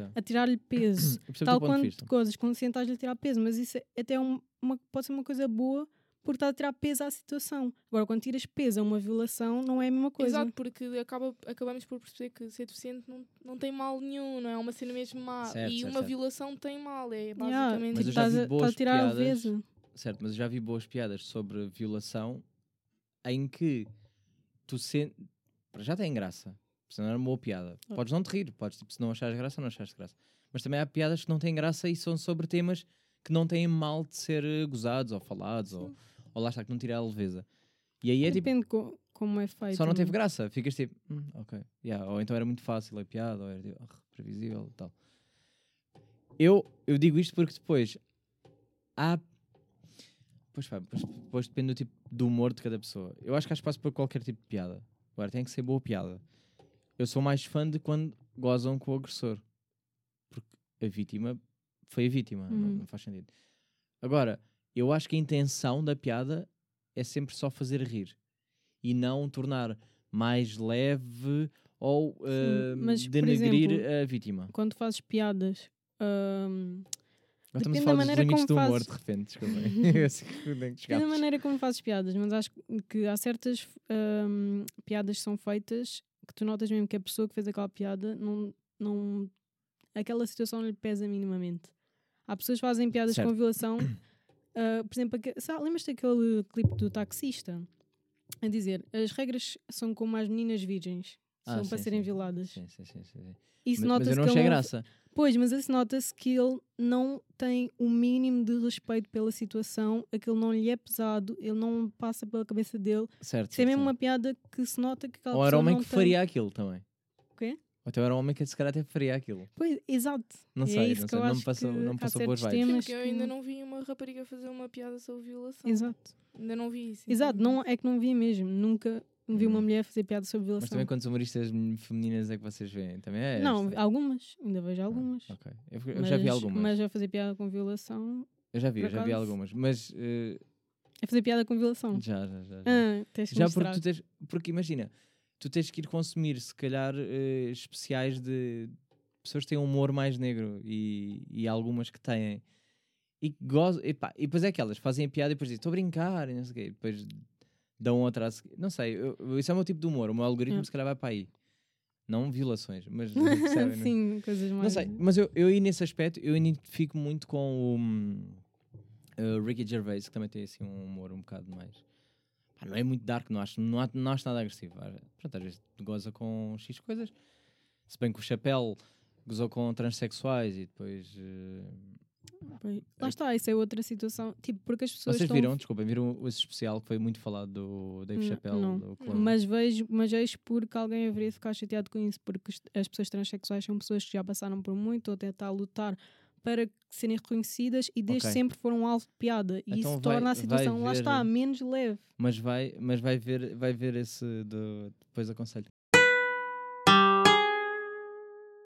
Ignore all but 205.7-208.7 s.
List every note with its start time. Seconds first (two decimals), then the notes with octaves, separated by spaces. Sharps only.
205.94 B4
206.87 G3
207.25 G#4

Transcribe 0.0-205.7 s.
a tirar-lhe peso. Tal quanto coisas, consciente estás-lhe a tirar peso, mas isso é até um- uma, pode ser uma coisa boa porque está a tirar peso à situação. Agora, quando tiras peso a uma violação, não é a mesma coisa. Exato, porque acaba, acabamos por perceber que ser deficiente não, não tem mal nenhum, não é uma cena mesmo má. Certo, e certo, uma certo. violação tem mal, é Yeah, basicamente Mas eu já estás, vi a, a tirar a piadas leveza. Certo, mas eu já vi boas piadas sobre violação em que tu sentes. Já tem graça. Se não era uma boa piada. Ah. Podes não te rir, podes, tipo, se não achares graça, não achares graça. Mas também há piadas que não têm graça e são sobre temas que não têm mal de ser gozados ou falados, ou, ou lá está, que não tira a leveza. E aí é tipo, Depende co- como é feito. só não teve é? graça. Ficas tipo, "Hum, ok. Yeah, Ou então era muito fácil a piada, ou era tipo, "Ah, previsível e tal. Eu, eu digo isto porque depois há. Pois, pá, depois, depois depende do tipo do humor de cada pessoa. Eu acho que há espaço para qualquer tipo de piada. Agora tem que ser boa piada. Eu sou mais fã de quando gozam com o agressor. Porque a vítima foi a vítima. Não, Uhum. não faz sentido. Agora, eu acho que a intenção da piada é sempre só fazer rir e não tornar mais leve ou uh, mas, por denegrir exemplo, a vítima. Quando fazes piadas. hum, estamos depende da maneira limites do como humor, fazes. de repente, Depende da maneira como fazes piadas, mas acho que há certas hum, piadas que são feitas que tu notas mesmo que a pessoa que fez aquela piada não. não aquela situação não lhe pesa minimamente. Há pessoas que fazem piadas Certo. com violação. ah, por exemplo, lembras-te daquele clipe do taxista? A dizer, as regras são como as meninas virgens. Ah, São sim, para serem sim. violadas. Sim, sim, sim, sim, sim. Isso Mas, mas eu não achei ele graça. Pois, mas isso nota-se que ele não tem o mínimo de respeito pela situação, aquilo não lhe é pesado, ele não passa pela cabeça dele. Certo. Isso é mesmo uma piada que se nota que aquela Ou era homem que tem... faria aquilo também. O quê? Então era um homem que se calhar até faria aquilo. Pois, exato. Não E é sei, isso não que sei. eu Não me passou, que não me passou boas vibes. Porque eu ainda não vi uma rapariga fazer uma piada sobre violação. Exato. Ainda não vi isso. Exato, não, é que não vi mesmo. Nunca vi uma Hum. mulher fazer piada sobre Mas violação. também quantas humoristas femininas é que vocês veem? Também é não, esta? algumas. Ainda vejo algumas. Ok. Eu, eu já vi Mas- algumas. Mas a fazer piada com violação. eu já vi, eu já vi algumas. Mas É fazer piada com violação. já, já, já. já. Ah, Já porque tu tens. Porque imagina, tu tens que ir consumir, se calhar, eh, especiais de pessoas que têm um humor mais negro e, e algumas que têm. E, que gozam, e, pá, e depois é aquelas, fazem a piada e depois dizem, estou a brincar, e não sei o quê. E depois dão outra a. Não sei, eu- isso é o meu tipo de humor. O meu algoritmo, Ah. se calhar, vai para aí. Não violações, mas. percebem, não é? Sim, coisas mais. Não sei, mas eu, eu aí nesse aspecto eu identifico muito com o hum, uh, Ricky Gervais, que também tem assim um humor um bocado mais. Pá, não é muito dark, não acho, não, há- não acho nada agressivo. Pronto, às vezes goza com X coisas. Se bem que o Chapéu gozou com transexuais e depois. uh. Lá está, isso é outra situação. Tipo, porque as pessoas. Vocês estão- viram, desculpem, viram esse especial que foi muito falado do Dave Não, Chappelle? não. do clone? Mas vejo, mas vejo porque alguém haveria de ficar chateado com isso, porque as pessoas transexuais são pessoas que já passaram por muito, ou até está a lutar para serem reconhecidas e desde Ok. sempre foram alvo de piada. E Então isso vai- torna a situação, lá ver- está, menos leve. Mas, vai, mas vai, ver, vai ver esse do, depois aconselho.